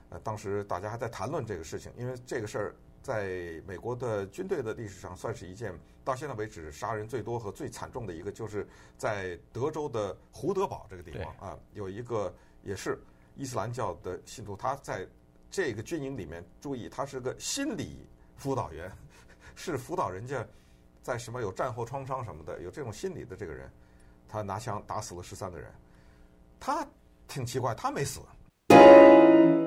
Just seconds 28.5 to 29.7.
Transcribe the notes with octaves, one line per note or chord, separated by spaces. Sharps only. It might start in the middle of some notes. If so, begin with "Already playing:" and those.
E3 C#4 D#4 F4 G#4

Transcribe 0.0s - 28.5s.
呃，当时大家还在谈论这个事情，因为这个事儿在美国的军队的历史上算是一件到现在为止杀人最多和最惨重的一个，就是在德州的胡德堡这个地方啊，有一个也是。伊斯兰教的信徒，他在这个军营里面，注意，他是个心理辅导员，是辅导人家在什么有战后创伤什么的，有这种心理的这个人，他拿枪打死了十三个人，他挺奇怪，他没死，